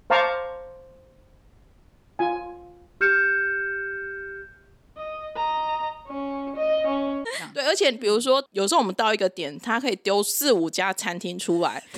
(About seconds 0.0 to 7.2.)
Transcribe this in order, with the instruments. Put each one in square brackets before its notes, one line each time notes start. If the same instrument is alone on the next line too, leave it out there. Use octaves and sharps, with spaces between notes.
[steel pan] C5 F5 A5 A#5 C#6 D6
F4 G#5
[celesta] G4 F6 G6 C#7 E7
[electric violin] D#5
D#5 A#5
[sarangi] C#4
D#5
C#4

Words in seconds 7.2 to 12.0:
对，而且比如说，有时候我们到一个点，他可以丢四五家餐厅出来，